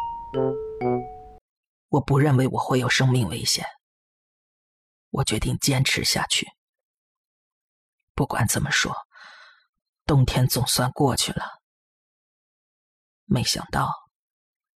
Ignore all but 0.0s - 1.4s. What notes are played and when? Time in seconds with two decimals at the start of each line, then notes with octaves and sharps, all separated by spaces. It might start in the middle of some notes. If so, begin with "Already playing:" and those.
Already playing: A#5
0.34 C3 A4
0.81 B2 F#5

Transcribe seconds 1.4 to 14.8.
我不认为我会有生命危险。我决定坚持下去。不管怎么说，冬天总算过去了。没想到，